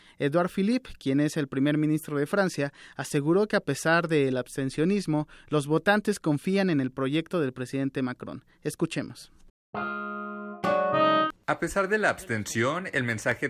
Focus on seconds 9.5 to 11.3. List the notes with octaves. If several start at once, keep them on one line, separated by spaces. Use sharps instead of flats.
G#3 F4
F#3 G#3 D4 F#4
C#3 A3 D#4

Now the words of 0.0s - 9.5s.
Edouard Philippe, quien es el primer ministro de Francia, aseguró que a pesar del abstencionismo, los votantes confían en el proyecto del presidente Macron. Escuchemos.